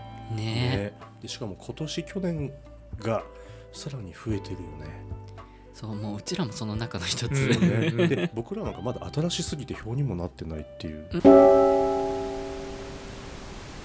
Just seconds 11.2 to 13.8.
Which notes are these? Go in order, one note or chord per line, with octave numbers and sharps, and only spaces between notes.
C#4 G4 E5